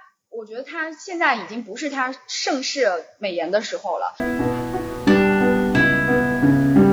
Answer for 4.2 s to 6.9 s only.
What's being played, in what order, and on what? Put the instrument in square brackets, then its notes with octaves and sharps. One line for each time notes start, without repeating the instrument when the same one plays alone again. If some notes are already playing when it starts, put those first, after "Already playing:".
Already playing: [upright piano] B3 [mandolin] E4
[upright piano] B2
F#4
[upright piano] G3 [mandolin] D4
[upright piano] B3
[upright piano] C#2 [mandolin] E4
[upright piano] B3
C#3
G3